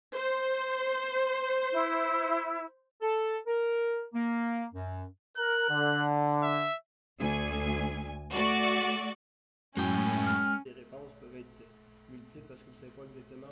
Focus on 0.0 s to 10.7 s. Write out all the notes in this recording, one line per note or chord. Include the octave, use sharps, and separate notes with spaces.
C5
E4
A4
A#4
A#3
F#2
A#4 F#6
D3
E5
D2 G#5
A3 F#4 D5
F#2 A2 G#3 C#4 G5
F6